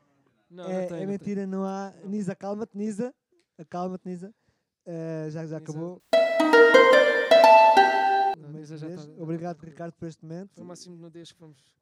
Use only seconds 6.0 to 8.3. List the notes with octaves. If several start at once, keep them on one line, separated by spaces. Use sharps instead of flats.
E5
D#4
A#4
C5
D5
E5
A5
G4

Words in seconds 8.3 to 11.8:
não, Nisa já tá- já Obrigado, tá- Ricardo, por este momento. Foi o máximo de nudez que vamos.